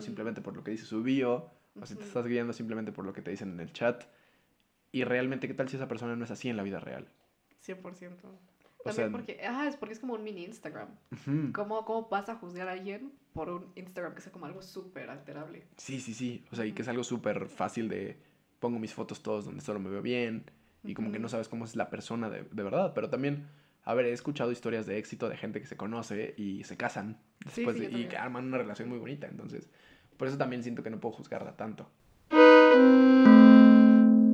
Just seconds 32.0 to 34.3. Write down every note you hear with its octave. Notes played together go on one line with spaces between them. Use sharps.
D#4 B4
C4
A3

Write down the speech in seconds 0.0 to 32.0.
simplemente por lo que dice su bio, o si te estás guiando simplemente por lo que te dicen en el chat. Y realmente, ¿qué tal si esa persona no es así en la vida real? 100%. También O sea- porque, ah, es porque es como un mini Instagram. Ujú. ¿Cómo, ¿Cómo vas a juzgar a alguien por un Instagram que sea como algo súper alterable? Sí, sí, sí. O sea, y que es algo súper fácil de pongo mis fotos todos donde solo me veo bien y como que no sabes cómo es la persona de, de verdad. Pero también, a ver, he escuchado historias de éxito de gente que se conoce y se casan Sí, después sí, de- yo y que arman una relación muy bonita. Entonces, por eso también siento que no puedo juzgarla tanto.